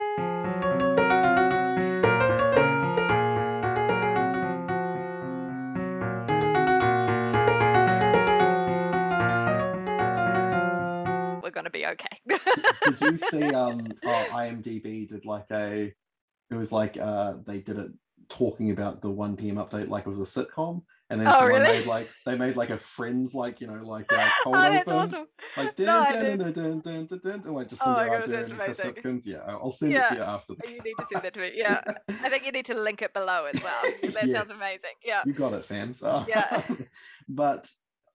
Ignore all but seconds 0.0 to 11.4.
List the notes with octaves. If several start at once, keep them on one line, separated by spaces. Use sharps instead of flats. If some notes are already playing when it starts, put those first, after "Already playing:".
Already playing: G#4
F3
F#3
C#5
C3
C#5
F#3 A#4
F#4
C3 F4
F#4
C3 F#4
F#3
A#2 A#4
C5
A#2
C#5
C5
C#3 A#4
F3
A#4
A#2 G#4
A#2
A#2 F#4
G#4
F#3 A#4
G#4
C3 F#4
F#4
F3
F3 F#4
F3
C3
C3
F#3
A#2
D#3 G#4
G#4
C3 F#4
F#4
A#2 F#4
A#2
A#2 G#4
A#4
A#2 G#4
F#4
F#3 F#4
G#4
F#3 A#4
G#4
F3 F#4
F3
F3 F#4
F4
A#2
F4
F#3 D#5
C#5
F#3
G#4
A#2 F#4
F4
F#3
F#4
F3 F4
F3
F3 F#4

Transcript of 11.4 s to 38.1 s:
we're going to be okay Did you see? Um, oh, IMDb did like a. It was like uh, they did it talking about the one PM update like it was a sitcom, and then Oh, someone really? made like they made like a friends like you know like uh, cold oh, open awesome. like No, dun, I dun, didn't. dun, dun, dun, dun, dun, dun, like just Oh goodness, that's and amazing. Hipkins. Yeah, I'll send it to you after. The You need to send that to me. cast. Yeah. I think you need to link it below as well. That Yes. sounds amazing. Yeah. you got it, fans. Yeah. but